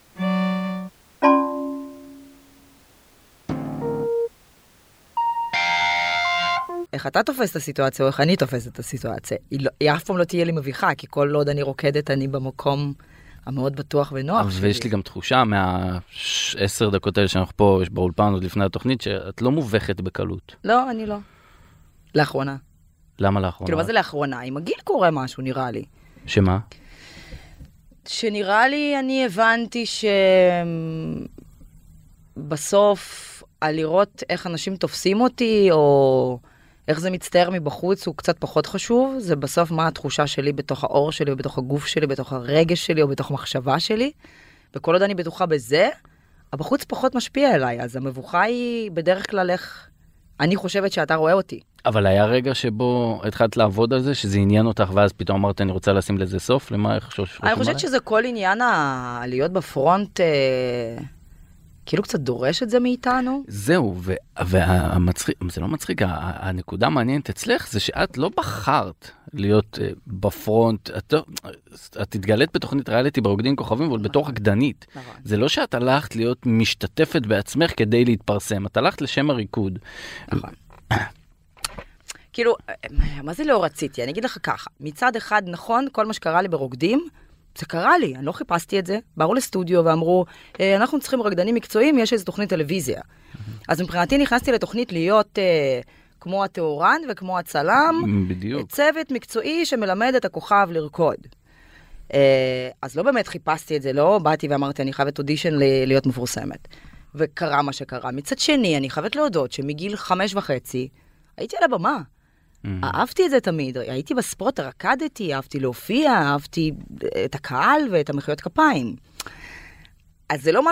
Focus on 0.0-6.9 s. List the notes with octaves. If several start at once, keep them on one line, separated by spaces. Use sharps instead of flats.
F#3 D5
C#4 F4 D5 A5 C6
A1 D3 C4
A#4
A#5
F5 G5
C6
F4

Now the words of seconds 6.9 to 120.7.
איך אתה תופס את הסיטואציה או איך אני תופסת את הסיטואציה. היא, לא, היא אף פעם לא תהיה לי מביכה, כי כל עוד אני רוקדת אני במקום המאוד בטוח ונוח שלי. ויש לי גם תחושה מהעשר דקות האלה שאנחנו פה יש באולפן עוד לפני התוכנית שאת לא מובכת בקלות. לא, אני לא. לאחרונה. למה לאחרונה? כאילו מה זה לאחרונה? עם הגיל קורה משהו נראה לי. שמה? שנראה לי אני הבנתי שבסוף על לראות איך אנשים תופסים אותי או איך זה מצטייר מבחוץ הוא קצת פחות חשוב זה בסוף מה התחושה שלי בתוך האור שלי ובתוך הגוף שלי בתוך הרגש שלי או בתוך המחשבה שלי. וכל עוד אני בטוחה בזה הבחוץ פחות משפיע אליי אז המבוכה היא בדרך כלל איך אני חושבת שאתה רואה אותי. אבל היה רגע שבו התחלת לעבוד על זה שזה עניין אותך ואז פתאום אמרת אני רוצה לשים לזה סוף למה איך שוש? אני חושבת שזה כל עניין ה- להיות בפרונט אה, כאילו קצת דורש את זה מאיתנו. זהו ו- והמצחיק זה לא מצחיק הנקודה המעניינת אצלך זה שאת לא בחרת להיות אה, בפרונט את, לא- את התגלית בתוכנית ריאליטי ברוקדים כוכבים ועוד בתור רקדנית נכון. זה לא שאת הלכת להיות משתתפת בעצמך כדי להתפרסם את הלכת לשם הריקוד. נכון. כאילו, מה זה לא רציתי? אני אגיד לך ככה, מצד אחד נכון, כל מה שקרה לי ברוקדים, זה קרה לי, אני לא חיפשתי את זה. באו לסטודיו ואמרו, "אה, אנחנו צריכים רקדנים מקצועיים, יש איזה תוכנית טלוויזיה. אז מבחינתי נכנסתי לתוכנית להיות אה, כמו הטהורן וכמו הצלם, בדיוק. צוות מקצועי שמלמד את הכוכב לרקוד. אה, אז לא באמת חיפשתי את זה, לא באתי ואמרתי אני חייבת אודישן להיות מפורסמת. וקרה מה שקרה. מצד שני, אני חייבת להודות שמגיל חמש וחצי הייתי על הבמה. אהבתי את זה תמיד, הייתי בספורט, רקדתי, אהבתי להופיע, אהבתי את הקהל ואת המחיאות כפיים. אז זה לא